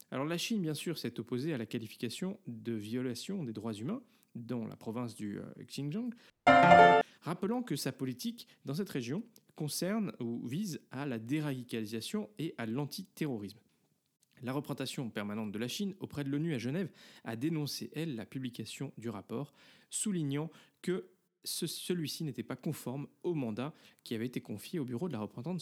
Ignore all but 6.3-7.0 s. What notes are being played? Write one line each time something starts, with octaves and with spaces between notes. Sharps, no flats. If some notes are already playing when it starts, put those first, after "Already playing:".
C4 D5 F5
F3
D5 F5
A4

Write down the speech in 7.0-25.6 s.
rappelant que sa politique dans cette région concerne ou vise à la déradicalisation et à l'antiterrorisme. La représentation permanente de la Chine auprès de l'ONU à Genève a dénoncé, elle, la publication du rapport, soulignant que celui-ci n'était pas conforme au mandat qui avait été confié au bureau de la représentante